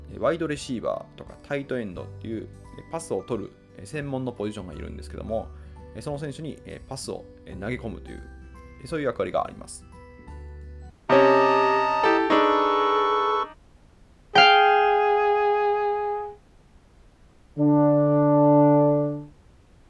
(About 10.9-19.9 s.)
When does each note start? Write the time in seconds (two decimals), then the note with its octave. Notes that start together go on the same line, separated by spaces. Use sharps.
11.10 C3 C#4 G4 D#5 A5 A#5
12.04 E4 G4 A4
12.30 D4 D#4 G#4 A4 B4 C#6
14.35 G#4 F5 G5
17.59 D3 D4